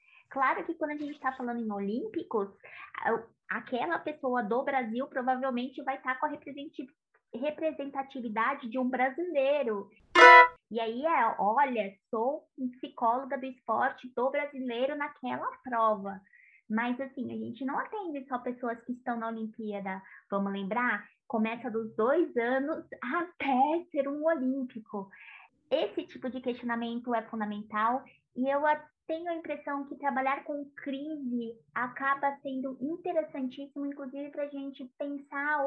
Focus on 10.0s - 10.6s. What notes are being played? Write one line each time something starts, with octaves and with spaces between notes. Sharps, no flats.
F4 B4 E5 F5